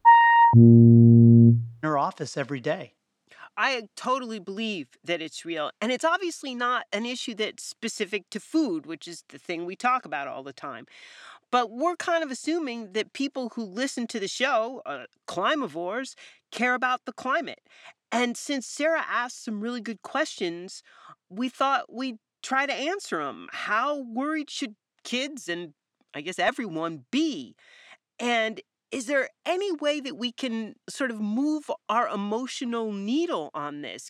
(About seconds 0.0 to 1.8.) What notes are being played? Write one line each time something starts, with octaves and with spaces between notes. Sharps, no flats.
A#5
A#2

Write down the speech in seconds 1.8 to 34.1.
her office every day. I totally believe that it's real. And it's obviously not an issue that's specific to food, which is the thing we talk about all the time. But we're kind of assuming that people who listen to the show, uh, Climavores, care about the climate. And since Sarah asked some really good questions, we thought we'd try to answer them. How worried should kids and I guess everyone be? And is there any way that we can sort of move our emotional needle on this?